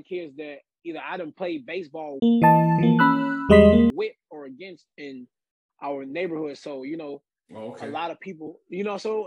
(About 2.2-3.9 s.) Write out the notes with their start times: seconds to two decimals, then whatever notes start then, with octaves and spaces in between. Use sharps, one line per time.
2.22 A#3
2.42 E3 D#5 A5
2.78 E3 F3 A#3
2.99 C#4 B5 E6 F#6
3.49 E2 G3 G#3 D#5 C6 B6
3.73 A#3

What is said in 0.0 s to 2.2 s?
of kids that either I didn't play baseball